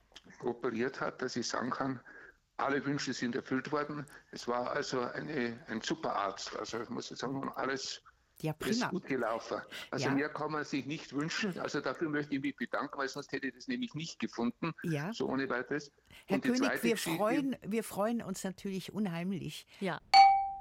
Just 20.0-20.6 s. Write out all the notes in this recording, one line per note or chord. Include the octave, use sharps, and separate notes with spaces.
G5